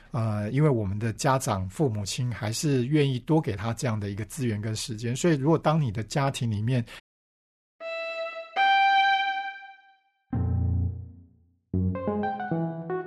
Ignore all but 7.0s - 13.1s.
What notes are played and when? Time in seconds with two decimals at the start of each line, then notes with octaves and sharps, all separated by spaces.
7.82 E5
8.56 G5
10.33 F2 A#2 C4
11.74 F#2
11.95 C5
12.08 G#3
12.23 G5
12.40 F#5
12.51 E3
12.90 F#4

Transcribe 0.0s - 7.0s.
呃，因为我们的家长、父母亲还是愿意多给他这样的一个资源跟时间。所以，如果当你的家庭里面